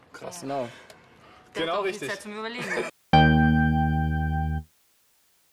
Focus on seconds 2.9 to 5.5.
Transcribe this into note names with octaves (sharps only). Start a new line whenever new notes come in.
D#2 G5 G6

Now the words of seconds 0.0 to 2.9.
Krass. Genau. Der Genau hat auch viel richtig. Zeit zum Überlegen.